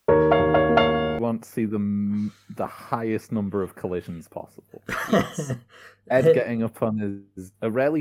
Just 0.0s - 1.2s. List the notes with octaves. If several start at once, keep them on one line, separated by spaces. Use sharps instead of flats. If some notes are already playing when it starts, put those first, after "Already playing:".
D#2 A#4 C#5
C#5 F5
D#2
C#5 F5
A#3
C#5 F5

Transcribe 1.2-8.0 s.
want to see the the highest number of collisions possible. Ed getting up on his a rarely